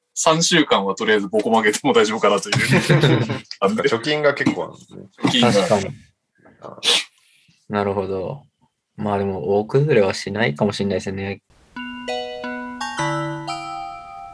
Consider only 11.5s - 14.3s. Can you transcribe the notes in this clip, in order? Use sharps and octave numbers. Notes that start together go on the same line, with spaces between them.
B3 F7
B4 D#5 F#5
B3
G#5 A5 C#6 G6 A#6 F7
D3 E4 B5 E6 F#6 G7
F5 G5 D#6 E6 D7